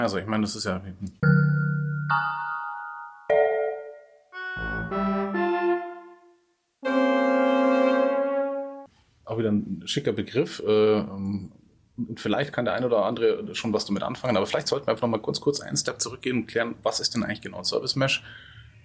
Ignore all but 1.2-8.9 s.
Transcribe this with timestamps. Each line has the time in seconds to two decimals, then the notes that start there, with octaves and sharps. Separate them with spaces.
1.23 D3 F6 F#6
2.10 G#5 A#5 C#6 D#6 F6 F#6
3.29 A4 D5 E5 F#5
4.33 F#4
4.57 A1
4.91 G3 E5
5.34 F4 A5
6.85 G3 A#3 C4 C#4 C5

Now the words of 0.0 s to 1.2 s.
Also ich meine, das ist ja